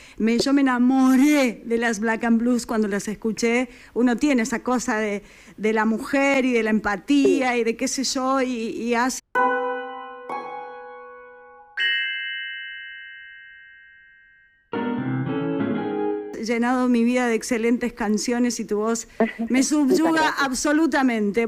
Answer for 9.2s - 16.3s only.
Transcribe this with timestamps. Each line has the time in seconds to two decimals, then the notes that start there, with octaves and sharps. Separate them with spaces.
9.35 C4 B4
10.29 G#5 C#6
11.77 G6 G#6 A#6 C7 E7 F#7
14.73 G#3 B3 D4 F#4 A#4
14.98 C3 E3
15.26 E3 C#4 A4
15.60 A2 G#3 A3 B3 C#4 F4
15.74 D#4 G#4 A#4 C5 G5 G#5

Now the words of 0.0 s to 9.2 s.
Me, yo me enamoré de las Black and Blues cuando las escuché. Uno tiene esa cosa de, de la mujer y de la empatía y de qué sé yo, y, y has